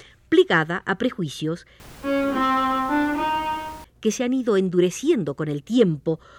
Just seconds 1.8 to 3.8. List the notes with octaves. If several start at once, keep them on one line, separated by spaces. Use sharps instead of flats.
C#4
C4
D4
D#4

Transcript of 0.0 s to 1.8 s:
plegada a prejuicios